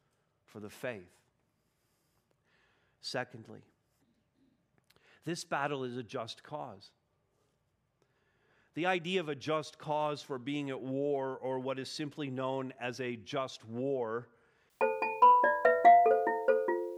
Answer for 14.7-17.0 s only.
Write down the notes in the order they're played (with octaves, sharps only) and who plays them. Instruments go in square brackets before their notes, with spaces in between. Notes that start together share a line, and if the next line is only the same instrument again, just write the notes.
[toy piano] A4 C5 A5
E4 A5
B4 B5
E4 D5
B4 E5
E4 F5
A4 C5
E4
A4 C5
F4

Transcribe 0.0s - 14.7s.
for the faith. Secondly, this battle is a just cause. The idea of a just cause for being at war, or what is simply known as a just war,